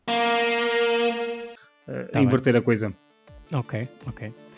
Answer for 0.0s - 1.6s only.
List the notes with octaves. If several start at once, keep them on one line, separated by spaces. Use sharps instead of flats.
A#3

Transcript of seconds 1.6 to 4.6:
Tá inverter bem. a coisa. Ok, ok.